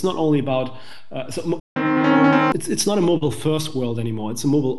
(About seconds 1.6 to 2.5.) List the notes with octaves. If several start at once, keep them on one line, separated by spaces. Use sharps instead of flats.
D#3 C4
D#3
C#4
D#3
C#4
C4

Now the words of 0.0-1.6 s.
not only about uh, so